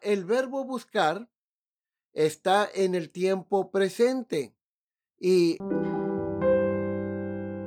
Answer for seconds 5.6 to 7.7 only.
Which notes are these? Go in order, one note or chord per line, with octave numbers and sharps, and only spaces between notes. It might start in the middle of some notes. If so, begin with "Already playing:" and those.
Already playing: G3
E3 B4
G3
G2
G2 C5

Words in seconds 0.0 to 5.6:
el verbo buscar está en el tiempo presente y